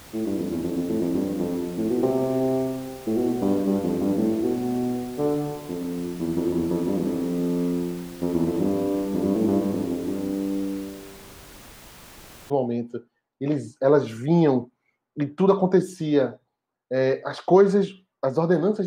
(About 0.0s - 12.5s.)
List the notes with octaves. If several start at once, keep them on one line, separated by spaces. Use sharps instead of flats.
A2
G2
F2
E2
F2
F2
A2
F2
G2
F2
A2
B2
C3
A2
B2
G2
G2
F2
G2
A2
B2
D3
F2
E2
F2
F2
E2
F2
G2
E2
F2
F2
E2
F2
G2
F2
G2
A2
G2
G2
F2
F2
G2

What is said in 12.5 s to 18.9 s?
momento, eles, elas vinham e tudo acontecia, é, as coisas as ordenanças